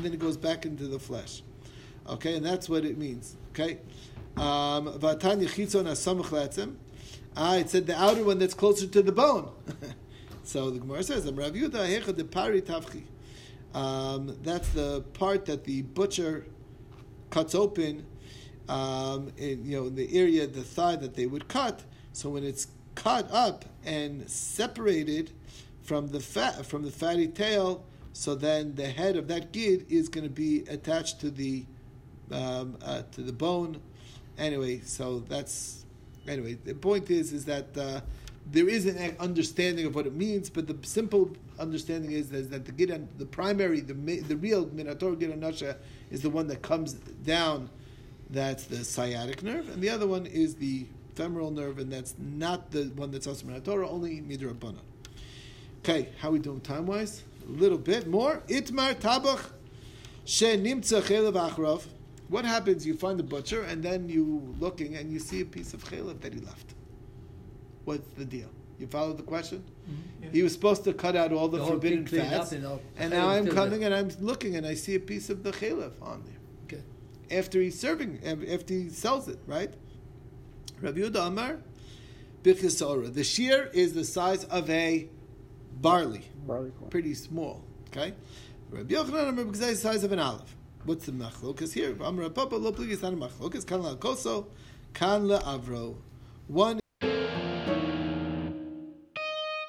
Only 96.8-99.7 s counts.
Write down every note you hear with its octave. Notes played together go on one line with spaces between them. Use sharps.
E2 A#3 C4 A4
F3
D#4 E4 C#5
D#5